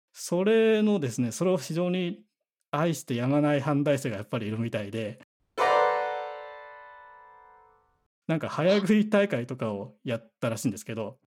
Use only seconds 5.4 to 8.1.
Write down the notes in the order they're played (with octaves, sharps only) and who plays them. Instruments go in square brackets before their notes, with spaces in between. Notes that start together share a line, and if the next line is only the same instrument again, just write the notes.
[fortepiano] A4 B4 C5 D5 F#5 A#5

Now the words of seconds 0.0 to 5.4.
それのですね、それを非常に愛してやまない反対生がやっぱりいるみたいで、